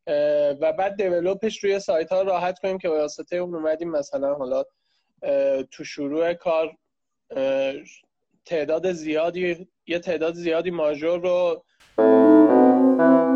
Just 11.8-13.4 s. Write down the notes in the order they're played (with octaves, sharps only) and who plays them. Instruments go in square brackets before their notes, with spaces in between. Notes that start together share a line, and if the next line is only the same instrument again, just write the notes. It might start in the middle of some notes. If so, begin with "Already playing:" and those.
[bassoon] A2 [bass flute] C4
[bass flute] D#4
[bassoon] B2 [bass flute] C4
[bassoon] E3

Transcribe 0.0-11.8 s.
و بعد دیولوپش روی سایت ها راحت کنیم که واسطه اون اومدیم مثلا حالا تو شروع کار تعداد زیادی یه تعداد زیادی ماژور رو